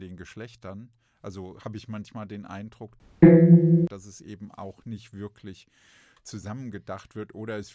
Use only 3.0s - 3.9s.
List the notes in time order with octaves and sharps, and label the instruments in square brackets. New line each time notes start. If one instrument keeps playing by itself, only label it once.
[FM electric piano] E3 F3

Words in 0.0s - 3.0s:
den Geschlechtern. Also habe ich manchmal den Eindruck,